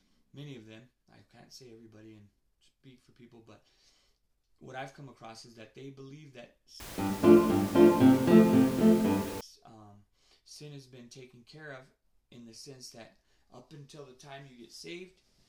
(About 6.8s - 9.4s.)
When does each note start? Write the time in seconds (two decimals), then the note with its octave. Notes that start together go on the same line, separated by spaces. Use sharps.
6.98 G2
7.23 F3 A3 D4 F4
7.50 G2
7.75 F3 A3 D4 F4
8.00 C3
8.27 F3 A3
8.53 C3
8.78 F3 A3
9.05 G2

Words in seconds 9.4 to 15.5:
um, sin has been taken care of in the sense that up until the time you get saved,